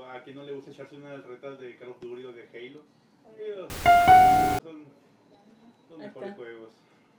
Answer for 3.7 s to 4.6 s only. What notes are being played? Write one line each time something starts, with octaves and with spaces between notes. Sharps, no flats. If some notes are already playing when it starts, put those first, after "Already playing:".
F5
F#5